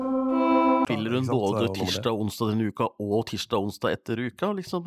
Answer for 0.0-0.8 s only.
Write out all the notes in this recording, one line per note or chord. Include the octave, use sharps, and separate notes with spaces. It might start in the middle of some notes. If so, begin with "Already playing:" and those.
Already playing: C4
E4